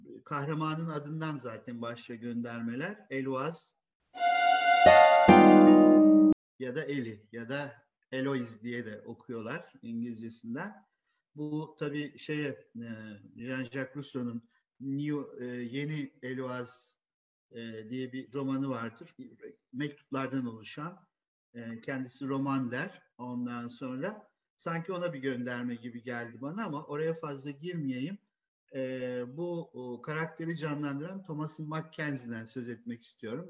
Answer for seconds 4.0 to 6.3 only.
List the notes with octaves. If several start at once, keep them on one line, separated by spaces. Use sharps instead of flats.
F5 F#5
C#5 D#5 A5 D#6
G3 G#3 B3 D#4 F4 G5
D#4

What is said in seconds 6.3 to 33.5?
ya da Eli ya da Eloise diye de okuyorlar İngilizcesinden. Bu tabii şeye e, Jean-Jacques Rousseau'nun New, e, Yeni Eloise e, diye bir romanı vardır. Mektuplardan oluşan. E, kendisi roman der. Ondan sonra sanki ona bir gönderme gibi geldi bana ama oraya fazla girmeyeyim. E, bu o, karakteri canlandıran Thomas Mackenzie'den söz etmek istiyorum.